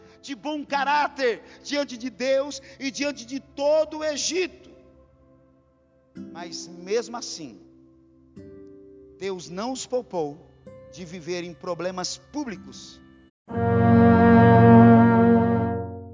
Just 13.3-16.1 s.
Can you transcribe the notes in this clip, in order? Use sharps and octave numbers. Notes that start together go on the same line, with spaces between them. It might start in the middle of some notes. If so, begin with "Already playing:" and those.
F#2 A#2 A#3